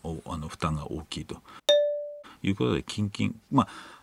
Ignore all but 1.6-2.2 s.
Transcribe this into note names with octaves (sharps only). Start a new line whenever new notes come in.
D5